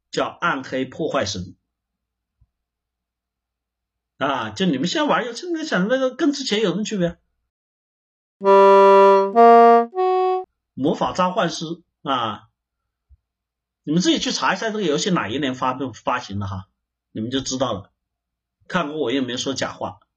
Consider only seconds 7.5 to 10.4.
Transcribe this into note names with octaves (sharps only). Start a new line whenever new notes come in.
G3
A#3
F#4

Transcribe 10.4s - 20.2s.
魔法召唤师啊！你们自己去查一下这个游戏哪一年发布发行的哈，你们就知道了。看过我也没说假话